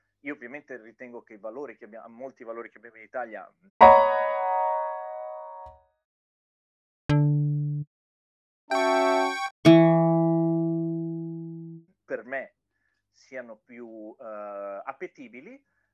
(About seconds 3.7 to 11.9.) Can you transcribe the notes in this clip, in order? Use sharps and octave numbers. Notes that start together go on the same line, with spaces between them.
C#5 D#5 F#5 A#5 B5
D3
C#4 F#4 E5 G5 A5 C#6
E3 C#6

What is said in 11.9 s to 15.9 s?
per me siano più uh, appetibili,